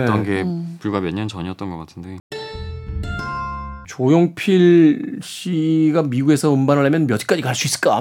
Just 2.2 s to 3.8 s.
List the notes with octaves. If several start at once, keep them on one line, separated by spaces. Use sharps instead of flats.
A4 A5
E2 B2
D#2 G#2
C#2 G#3 F5
C5